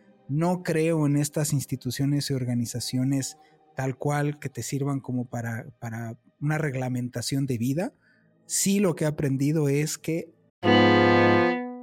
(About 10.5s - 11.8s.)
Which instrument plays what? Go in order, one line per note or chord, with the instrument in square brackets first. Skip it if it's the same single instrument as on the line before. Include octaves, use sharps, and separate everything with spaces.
[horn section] G#2 [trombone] F3 [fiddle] B3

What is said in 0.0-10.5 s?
No creo en estas instituciones y organizaciones tal cual que te sirvan como para, para una reglamentación de vida. Sí lo que he aprendido es que